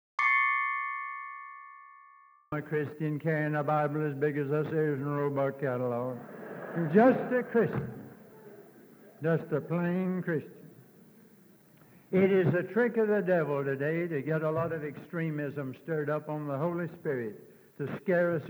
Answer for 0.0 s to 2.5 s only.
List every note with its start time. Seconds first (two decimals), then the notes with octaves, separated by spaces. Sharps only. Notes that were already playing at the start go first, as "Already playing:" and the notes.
0.19 C#6 D6 A6 C7 C#7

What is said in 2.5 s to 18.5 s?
a Christian, carrying a Bible as big as a Sears and a Roebuck catalog. Just a Christian. Just a plain Christian. It is a trick of the devil today to get a lot of extremism stirred up on the Holy Spirit to scare us